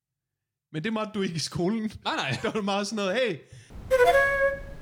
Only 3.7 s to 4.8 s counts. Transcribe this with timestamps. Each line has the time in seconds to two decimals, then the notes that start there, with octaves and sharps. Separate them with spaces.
3.91 C5
3.98 B4
4.05 F5
4.13 C#5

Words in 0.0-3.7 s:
Men det måtte du ikke i skolen. Nej, nej. Der var meget sådan noget, hey,